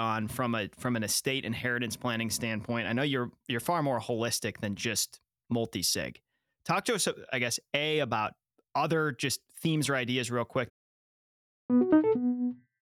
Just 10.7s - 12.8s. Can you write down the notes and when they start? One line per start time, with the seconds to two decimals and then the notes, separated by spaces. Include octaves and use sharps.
11.70 B3
11.81 F#4
11.92 D#4
12.04 A4
12.15 B3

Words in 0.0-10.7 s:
on from a from an estate inheritance planning standpoint? I know you're you're far more holistic than just multi sig. Talk to us, I guess, a about other just themes or ideas real quick